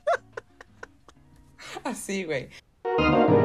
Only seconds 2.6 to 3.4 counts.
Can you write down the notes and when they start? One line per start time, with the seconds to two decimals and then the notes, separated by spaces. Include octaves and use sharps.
2.85 F#4 A#4
2.98 D2 B3 D#4 C6 D#6 F6
3.13 A#3 D4 D#4 F#4 C5 F5
3.28 G#2 C3 E3 B3 D4 A#4